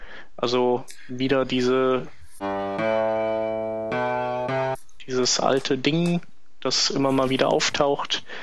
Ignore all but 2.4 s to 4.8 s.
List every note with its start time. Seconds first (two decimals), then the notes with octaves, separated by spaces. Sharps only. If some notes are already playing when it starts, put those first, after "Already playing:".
Already playing: G2
2.78 A2
3.92 B2
4.48 C3